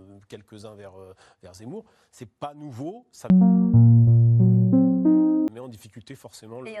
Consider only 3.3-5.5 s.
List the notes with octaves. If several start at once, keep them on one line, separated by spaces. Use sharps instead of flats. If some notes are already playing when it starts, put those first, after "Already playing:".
Already playing: F#3
A#3
A#2
A#2
F#3
C4
D#4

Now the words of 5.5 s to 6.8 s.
met en difficulté forcément. Et il y